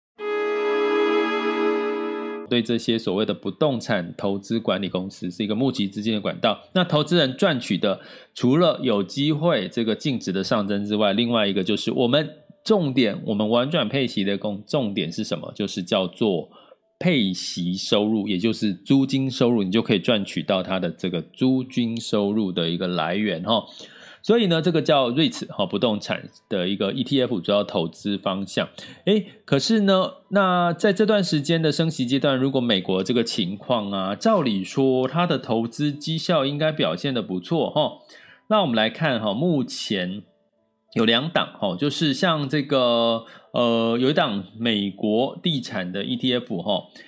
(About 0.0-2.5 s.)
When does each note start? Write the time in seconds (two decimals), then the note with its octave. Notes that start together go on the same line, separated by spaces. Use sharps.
0.19 A#3 D4 E4 G#4